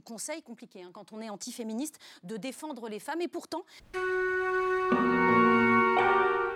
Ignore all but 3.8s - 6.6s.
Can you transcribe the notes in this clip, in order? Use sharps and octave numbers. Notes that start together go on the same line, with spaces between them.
F#4
F2 B3 A#4 A#5 C#6
A#2
G4 A#4 F#5 G5 A5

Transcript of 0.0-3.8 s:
Conseil. Compliqué hein, quand on est antiféministe de défendre les femmes. Et pourtant,